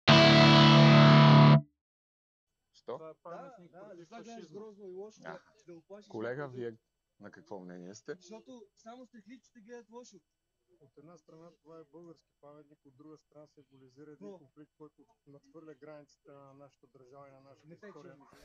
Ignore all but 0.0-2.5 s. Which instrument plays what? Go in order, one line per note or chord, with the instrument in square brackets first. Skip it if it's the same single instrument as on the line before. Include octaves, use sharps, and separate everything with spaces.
[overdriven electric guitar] D2 E4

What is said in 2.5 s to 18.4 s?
Що? Да, да, да, това гледаш грозно и лошо, да, да оплашиш. Колега, вие на какво мнение сте? Защото само страхливците гледат лошо. От една страна това е български паметник, от друга страна символизира един конфликт, който надхвърля границите на нашата държава и на нашата история,